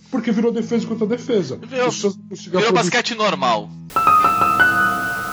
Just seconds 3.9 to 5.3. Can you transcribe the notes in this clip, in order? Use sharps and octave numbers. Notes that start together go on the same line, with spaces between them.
E6
D#6
E6
E6
F#6